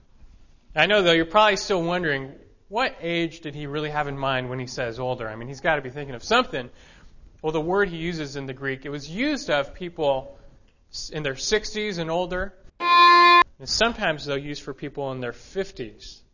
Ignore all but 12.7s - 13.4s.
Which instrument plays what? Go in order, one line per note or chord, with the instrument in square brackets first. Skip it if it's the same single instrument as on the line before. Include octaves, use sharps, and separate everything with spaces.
[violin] F4